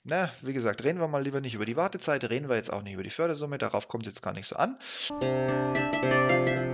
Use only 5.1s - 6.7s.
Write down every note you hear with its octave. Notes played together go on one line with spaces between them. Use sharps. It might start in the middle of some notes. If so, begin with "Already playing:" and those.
Already playing: D4
C3
D4
D4 E5
E5
C3
D5
F3 F5
E5
F3